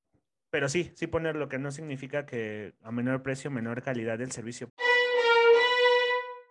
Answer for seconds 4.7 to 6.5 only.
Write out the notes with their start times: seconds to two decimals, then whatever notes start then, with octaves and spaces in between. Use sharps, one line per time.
4.79 B4
5.16 A#4
5.53 B4